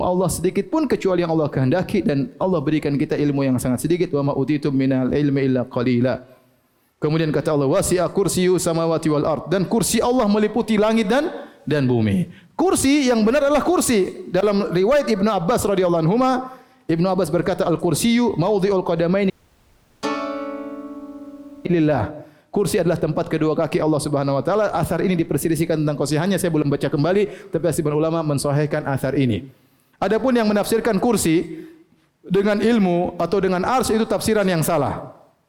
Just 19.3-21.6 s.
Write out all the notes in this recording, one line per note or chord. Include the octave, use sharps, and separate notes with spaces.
A3 C#4 D4 A4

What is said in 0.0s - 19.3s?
Allah sedikit pun kecuali yang Allah kehendaki dan Allah berikan kita ilmu yang sangat sedikit wa ma utitum minal ilmi illa qalila. Kemudian kata Allah wasi'a kursiyyu samawati wal ard dan kursi Allah meliputi langit dan dan bumi. Kursi yang benar adalah kursi. Dalam riwayat Ibnu Abbas radhiyallahu anhu Ibnu Abbas berkata al-kursiyyu mawdhi'ul qadamaini